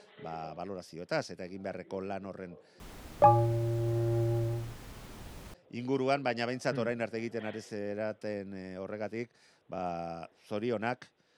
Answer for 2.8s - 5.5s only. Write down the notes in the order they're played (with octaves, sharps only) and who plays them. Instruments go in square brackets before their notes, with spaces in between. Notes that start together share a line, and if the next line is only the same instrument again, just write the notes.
[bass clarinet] A#2 [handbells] D5 G#5 D6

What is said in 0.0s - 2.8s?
ba, valorazioetaz, eta egin beharreko lan horren